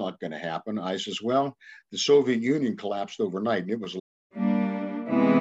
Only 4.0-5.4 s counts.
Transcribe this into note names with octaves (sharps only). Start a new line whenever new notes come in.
G3 A#3 D4
C3 E3 G#3 B3 E4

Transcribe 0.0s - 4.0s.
not going to happen. I says, well, the Soviet Union collapsed overnight and it was a